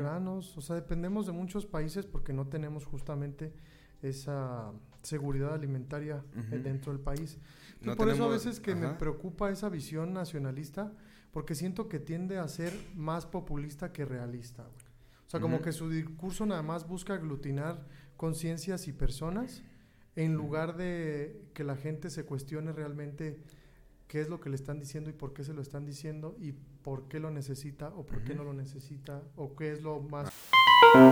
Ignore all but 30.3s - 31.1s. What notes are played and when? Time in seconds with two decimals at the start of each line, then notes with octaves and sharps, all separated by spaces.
30.53 C6
30.67 B5
30.83 A#4
30.94 C3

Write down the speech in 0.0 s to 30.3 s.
granos. O sea, dependemos de muchos países porque no tenemos justamente esa seguridad alimentaria eh, Ujú. dentro del país. Y No por eso a tenemos- veces que me ajá. preocupa esa visión nacionalista, porque siento que tiende a ser más populista que realista. güey. O sea, como que su discurso nada más busca aglutinar conciencias y personas en lugar de que la gente se cuestione realmente qué es lo que le están diciendo y por qué se lo están diciendo y por qué lo necesita o por qué no lo necesita o qué es lo más